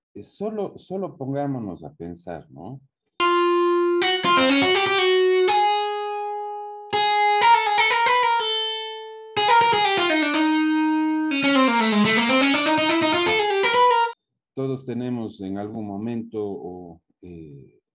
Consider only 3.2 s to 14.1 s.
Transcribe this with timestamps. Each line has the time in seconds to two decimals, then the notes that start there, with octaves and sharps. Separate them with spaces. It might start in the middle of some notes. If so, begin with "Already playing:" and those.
Already playing: F4
4.02 F#4
4.25 F4
4.37 C4
4.50 C#4
4.62 F#4
4.75 G4
4.87 G4
4.98 F#4
5.48 G#4
6.93 G#4
7.41 A#4
7.54 A4
7.66 G#4
7.78 A4
7.90 A#4
8.06 B4
8.23 A#4
8.40 A4
9.37 G#4
9.48 A#4
9.61 A#4
9.73 G#4
9.85 G4
9.97 F4
10.10 D#4
10.22 D4
10.34 D#4
11.31 C#4
11.44 C#4
11.55 C4
11.68 A#3
11.80 A3
11.92 G#3
12.05 A3
12.17 A#3
12.29 C4
12.41 C#4
12.54 D4
12.66 D#4
12.78 D#4
12.89 E4
13.02 D#4
13.14 F4
13.26 A4
13.39 G#4
13.50 G4
13.63 A#4
13.74 B4
13.91 A#4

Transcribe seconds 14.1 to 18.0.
Todos tenemos en algún momento, o eh,